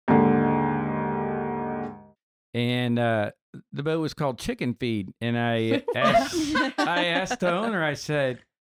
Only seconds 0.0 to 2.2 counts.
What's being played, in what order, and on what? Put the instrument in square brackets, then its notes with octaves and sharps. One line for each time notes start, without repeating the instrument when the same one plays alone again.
[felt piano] D#2 G#2 D3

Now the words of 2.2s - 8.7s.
and uh, the boat was called Chicken Feed. And I asked, I asked the owner. I said,